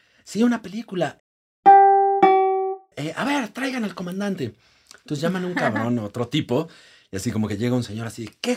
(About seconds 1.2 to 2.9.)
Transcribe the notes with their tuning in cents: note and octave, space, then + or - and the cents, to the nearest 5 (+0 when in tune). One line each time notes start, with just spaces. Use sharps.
G4 +10
G4 -45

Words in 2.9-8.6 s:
Eh, a ver, traigan al comandante. Entonces llaman a un cabrón, otro tipo, y así como que llega un señor así, ¿qué?